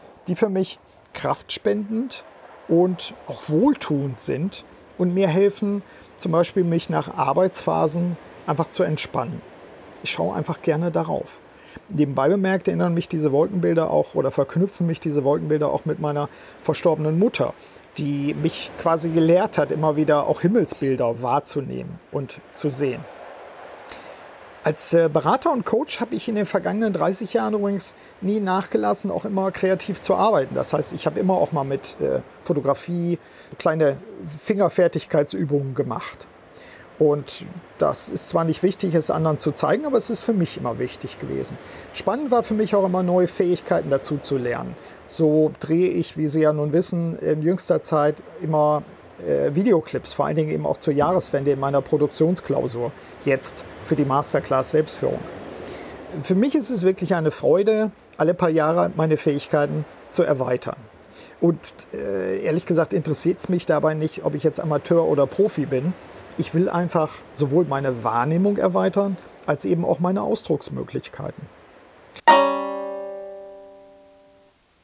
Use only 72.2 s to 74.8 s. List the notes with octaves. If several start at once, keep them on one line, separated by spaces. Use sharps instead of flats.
G3 C#4 D#4 A#5